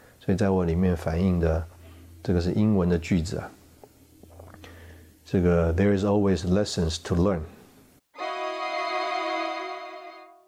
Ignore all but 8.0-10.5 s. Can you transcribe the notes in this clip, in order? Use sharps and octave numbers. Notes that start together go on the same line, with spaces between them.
E4 F#4 D#5 F5 D#6 C7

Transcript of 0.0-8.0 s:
所以在我里面反映的这个是英文的句子啊。这个 There is always lessons to learn，